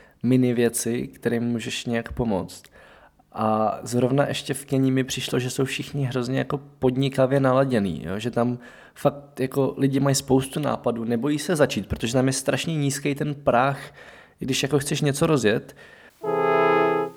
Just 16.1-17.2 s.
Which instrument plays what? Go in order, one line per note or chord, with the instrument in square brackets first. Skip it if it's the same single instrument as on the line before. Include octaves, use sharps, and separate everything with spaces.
[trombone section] C3 E3 E4 G#4 A4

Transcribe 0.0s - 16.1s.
mini věci, kterým můžeš nějak pomoct. A zrovna ještě v Keni mi přišlo, že jsou všichni hrozně jako podnikavě naladěný, jo? že tam fakt jako lidi mají spoustu nápadů, nebojí se začít, protože tam je strašně nízký ten práh, když jako chceš něco rozjet,